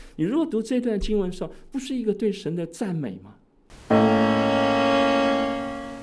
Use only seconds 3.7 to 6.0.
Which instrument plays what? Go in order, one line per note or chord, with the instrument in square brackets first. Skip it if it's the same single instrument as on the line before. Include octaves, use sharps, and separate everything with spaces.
[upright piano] A2 D#5 [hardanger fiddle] A#3 C#4